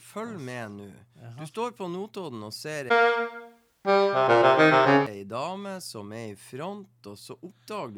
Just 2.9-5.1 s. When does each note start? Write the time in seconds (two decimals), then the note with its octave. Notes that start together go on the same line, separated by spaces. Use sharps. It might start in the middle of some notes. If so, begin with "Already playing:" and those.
Already playing: A#3
3.87 G3
4.15 C3
4.29 A#2
4.43 C3
4.58 D#3
4.72 C3
4.86 C#3